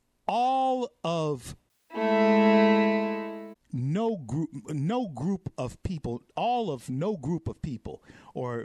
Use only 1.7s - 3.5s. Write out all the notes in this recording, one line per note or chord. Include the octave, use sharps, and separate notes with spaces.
G#3 A3 E4